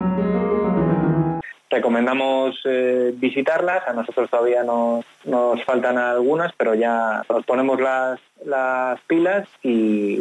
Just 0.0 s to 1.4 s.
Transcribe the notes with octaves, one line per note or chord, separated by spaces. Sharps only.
F#3
G#3
A#3
G#3
F#3
E3
D#3
E3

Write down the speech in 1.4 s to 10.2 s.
recomendamos eh, visitarlas. A nosotros todavía nos, nos faltan algunas, pero ya nos ponemos las, las pilas y,